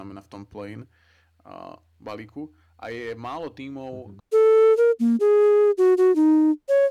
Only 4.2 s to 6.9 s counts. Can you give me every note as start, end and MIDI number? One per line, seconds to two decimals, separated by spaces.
4.32 4.76 69
4.77 4.91 70
5.00 5.16 58
5.20 5.71 68
5.78 5.94 66
5.98 6.14 66
6.16 6.51 63
6.69 6.85 73